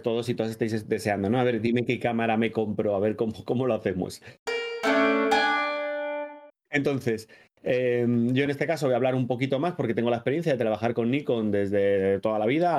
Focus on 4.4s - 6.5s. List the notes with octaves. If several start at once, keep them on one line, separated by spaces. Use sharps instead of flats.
A#4
A3 C#4 D4
D4 G#5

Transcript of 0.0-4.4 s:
todos y todas estáis deseando, ¿no? A ver, dime qué cámara me compro, a ver cómo, cómo lo hacemos.